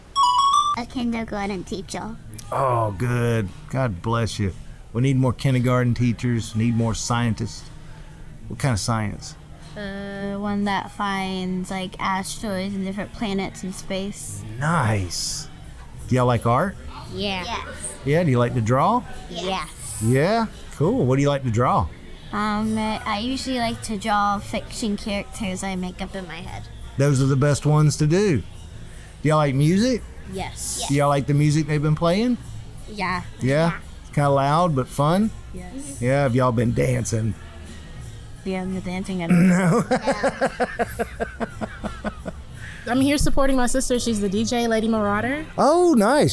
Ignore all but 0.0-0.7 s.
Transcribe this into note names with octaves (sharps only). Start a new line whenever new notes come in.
C#6
B5
C#6
D6